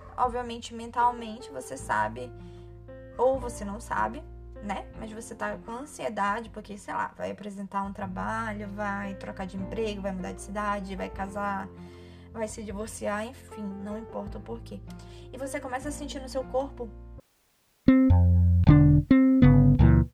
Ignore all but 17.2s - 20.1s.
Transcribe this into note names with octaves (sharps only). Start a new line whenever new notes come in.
C4
F2
E1 D3 D4
C4
G1 C#3 B3
C#2 A#2 E3